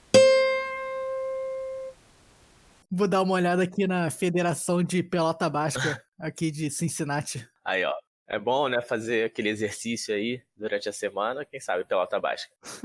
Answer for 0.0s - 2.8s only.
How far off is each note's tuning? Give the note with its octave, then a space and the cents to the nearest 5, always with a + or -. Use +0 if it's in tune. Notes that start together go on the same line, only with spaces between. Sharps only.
C5 +15